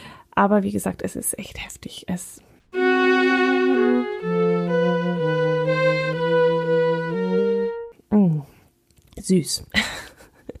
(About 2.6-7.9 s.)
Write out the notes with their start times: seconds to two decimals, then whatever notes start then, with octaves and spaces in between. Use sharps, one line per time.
2.76 C4 F#4
3.73 B3 G#4
4.22 F3 A4
4.71 B4
5.19 D#3 B4
5.68 C5
6.16 E3 B4
6.65 B4
7.14 F#3 A#4
7.38 G3